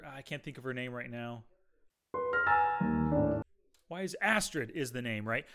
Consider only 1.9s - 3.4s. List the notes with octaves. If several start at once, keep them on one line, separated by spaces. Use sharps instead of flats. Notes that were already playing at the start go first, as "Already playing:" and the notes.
B4 C6
F6 A#6
G#5 A#5 E6 A6
D#2
A2 D4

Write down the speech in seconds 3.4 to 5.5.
Why is Astrid is the name, right?